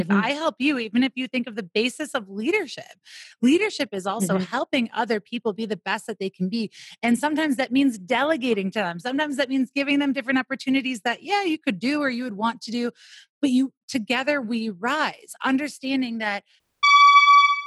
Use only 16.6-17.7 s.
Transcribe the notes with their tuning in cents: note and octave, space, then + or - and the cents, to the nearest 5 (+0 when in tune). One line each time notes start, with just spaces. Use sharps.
D6 -45